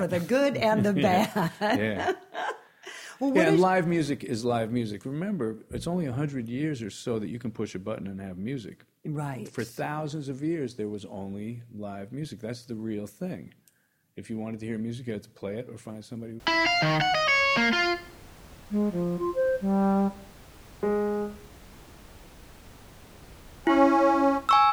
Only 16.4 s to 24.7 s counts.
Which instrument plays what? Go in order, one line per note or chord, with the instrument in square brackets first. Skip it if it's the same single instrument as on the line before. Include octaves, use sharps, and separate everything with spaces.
[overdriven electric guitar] E4
F5
D#3
F#5
D#5
C#5
A#3
F4
[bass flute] G#3
F3
F4
C5
G3
[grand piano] G#3
[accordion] C#4 [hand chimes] E4
[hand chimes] G#5 C#6 E6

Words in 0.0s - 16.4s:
For the good and the bad. yeah. Well, yeah, and live music is live music. Remember, it's only 100 years or so that you can push a button and have music. Right. For thousands of years, there was only live music. That's the real thing. If you wanted to hear music, you had to play it or find somebody who